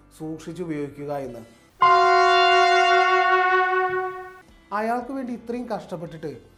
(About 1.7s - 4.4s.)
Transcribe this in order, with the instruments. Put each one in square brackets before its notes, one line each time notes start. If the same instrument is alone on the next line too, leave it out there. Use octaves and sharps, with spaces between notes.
[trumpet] F#4 [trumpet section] F5 [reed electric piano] C6